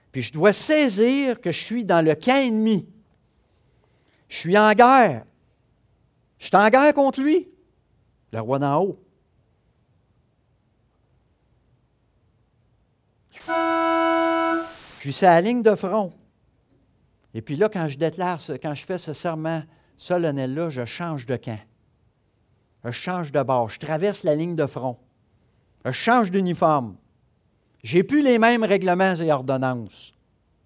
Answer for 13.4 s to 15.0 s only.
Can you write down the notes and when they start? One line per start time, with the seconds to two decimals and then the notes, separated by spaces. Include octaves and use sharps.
13.48 E4 F#5